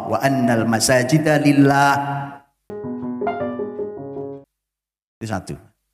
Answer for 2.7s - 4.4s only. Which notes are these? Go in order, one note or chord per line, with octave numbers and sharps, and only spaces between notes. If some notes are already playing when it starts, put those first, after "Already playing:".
Already playing: G#3
B2
B2
G#3
F5
B2 D5
G#3
G#3
C#3
C#3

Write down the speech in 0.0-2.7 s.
Wa annal masajida lillah.